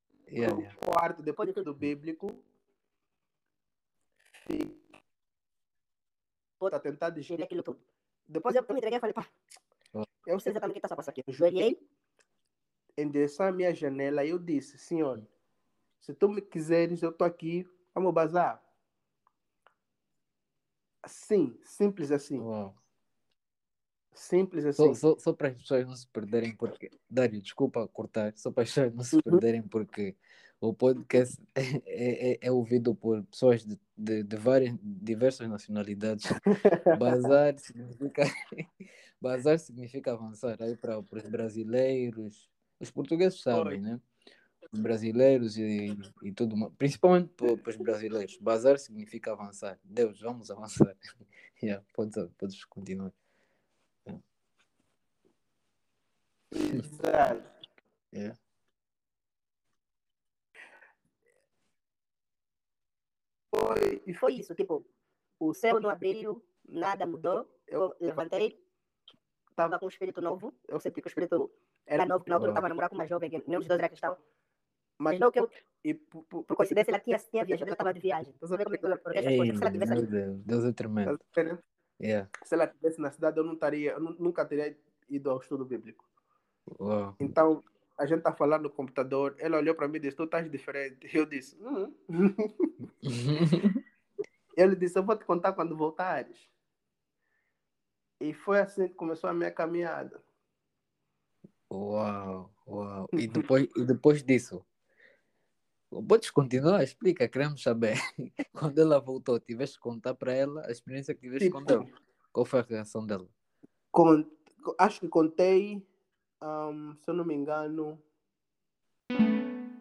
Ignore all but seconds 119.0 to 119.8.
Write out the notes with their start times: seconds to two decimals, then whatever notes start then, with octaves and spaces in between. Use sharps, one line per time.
119.10 B3
119.15 C#4
119.19 A3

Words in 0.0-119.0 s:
Yeah, yeah. quarto depois do bíblico e a tentar Digerir aquilo tudo. Depois eu me entreguei e falei, pá, eu não sei exatamente o que está a passar aqui. Eu joelhei, em direção à minha janela e eu disse, senhor, se tu me quiseres, eu estou aqui, vamos bazar. Sim, simples assim. Uau. Simples Só, assim. só, só para as pessoas não se perderem, porque. Dário, desculpa cortar, só para as pessoas não se Uhum. perderem, porque o podcast é, é, é ouvido por pessoas de, de, de várias, diversas nacionalidades. Bazar significa, bazar significa avançar aí para os brasileiros. Os portugueses sabem, né? Os brasileiros e, e tudo mais. Principalmente para os brasileiros. Bazar significa avançar. Deus, vamos avançar. yeah, podes, podes continuar. Exato. Yeah. Foi, e foi isso, tipo, o céu não abriu, nada mudou. Eu levantei, estava com um espírito novo. Eu senti que o espírito era novo, porque na altura eu estava a namorar com uma jovem, que nenhum dos dois era cristão. Mas mas não que eu, e, por, por, por coincidência, ela tinha, tinha viajado, ela estava de viagem. Estás a ver como é que eu as Ei, coisas? Se ela tivesse meu Deus, Deus é tremendo. tá? Yeah. se ela estivesse na cidade, eu não estaria, eu nu- nunca teria ido ao estudo bíblico. Uau. Então, a gente está falando no computador, ela olhou para mim e disse, tu estás diferente. Eu disse, hum. Ele disse, eu vou te contar quando voltares. E foi assim que começou a minha caminhada. Uau, uau. E depois, e depois disso, podes continuar? Explica, queremos saber. Quando ela voltou, tiveste que contar para ela a experiência que tiveste com Tipo, Deus. Qual foi a reação dela? Con- acho que contei, ahm, se eu não me engano,